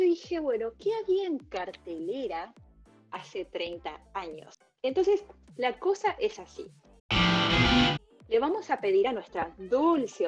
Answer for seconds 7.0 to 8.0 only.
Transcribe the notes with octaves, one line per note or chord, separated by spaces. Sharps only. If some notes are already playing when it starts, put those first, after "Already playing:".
A2 D#3 F3 G3
A1 B2 E3 F3 G#4
D2 B3 F4 G4 B4
D3